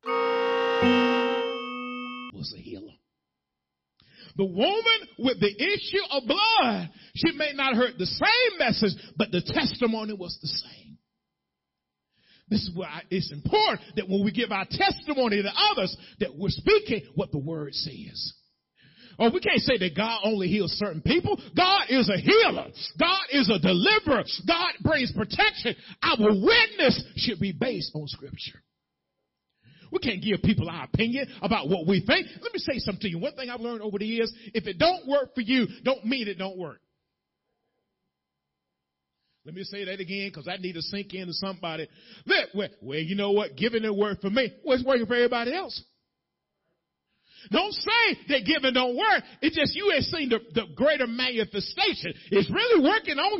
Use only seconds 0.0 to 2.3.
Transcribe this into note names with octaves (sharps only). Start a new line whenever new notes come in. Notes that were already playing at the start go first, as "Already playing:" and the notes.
C4 A#4 C#6 D#6 C#7
B3 C#7 E7 G7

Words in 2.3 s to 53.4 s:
was a healer. The woman with the issue of blood, she may not heard the same message, but the testimony was the same. This is why it's important that when we give our testimony to others, that we're speaking what the word says. Oh, we can't say that God only heals certain people. God is a healer. God is a deliverer. God brings protection. Our witness should be based on scripture. We can't give people our opinion about what we think. Let me say something to you. One thing I've learned over the years, if it don't work for you, don't mean it don't work. Let me say that again because I need to sink into somebody. Look, well, well, you know what? Giving it work for me. Well, it's working for everybody else. Don't say that giving don't work. It's just you ain't seen the, the greater manifestation. It's really working on